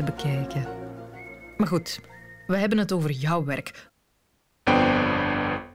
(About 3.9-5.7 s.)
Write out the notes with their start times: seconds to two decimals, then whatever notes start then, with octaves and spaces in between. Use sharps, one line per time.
4.67 G1 F2 B3 D4 C5 G5